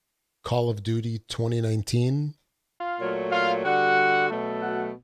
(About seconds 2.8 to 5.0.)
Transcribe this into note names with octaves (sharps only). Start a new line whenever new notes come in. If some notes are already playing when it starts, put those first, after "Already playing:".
Already playing: F4 F5
A#2 F#3 A3
F4 F5
D3 G3 F#4 F#5
B2 F#3 A3
F#4 F#5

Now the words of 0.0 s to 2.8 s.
Call of Duty 2019.